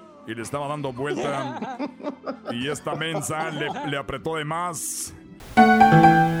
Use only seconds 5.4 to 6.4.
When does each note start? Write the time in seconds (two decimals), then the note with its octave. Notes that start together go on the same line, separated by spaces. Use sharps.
5.57 A3 F#5
5.80 G5
5.92 E3
6.03 G5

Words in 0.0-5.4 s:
Y le estaba dando vuelta. Y esta mensa le, le apretó de más.